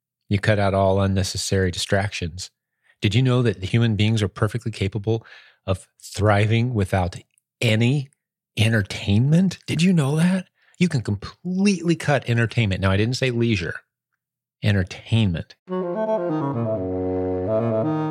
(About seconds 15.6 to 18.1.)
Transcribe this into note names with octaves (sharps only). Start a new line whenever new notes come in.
F#3
F3
A3
A3
F3
D#3
C#3
A#2
A2
F#2
A2
A#2
A2
D#3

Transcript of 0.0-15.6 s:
You cut out all unnecessary distractions. Did you know that human beings are perfectly capable of thriving without any entertainment? Did you know that? You can completely cut entertainment. Now, I didn't say leisure, entertainment.